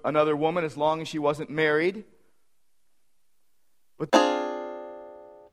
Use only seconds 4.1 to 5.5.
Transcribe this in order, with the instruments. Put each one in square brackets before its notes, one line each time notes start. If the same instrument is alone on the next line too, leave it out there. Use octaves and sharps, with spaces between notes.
[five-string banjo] C4 D4 F4 G#4